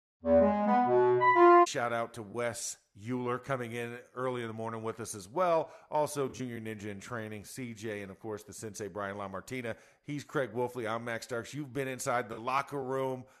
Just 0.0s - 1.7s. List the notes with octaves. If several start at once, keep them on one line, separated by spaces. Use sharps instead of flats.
E2
G#3
B3
B2
B5
F4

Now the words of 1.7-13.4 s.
shout out to Wes Euler coming in early in the morning with us as well. Also, Junior Ninja in training, CJ, and of course the Sensei Brian LaMartina. He's Craig Wolfley. I'm Max Starks. You've been inside the locker room.